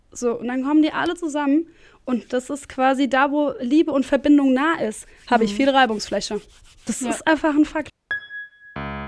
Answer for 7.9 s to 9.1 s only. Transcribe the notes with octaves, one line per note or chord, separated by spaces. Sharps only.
G#6
C#2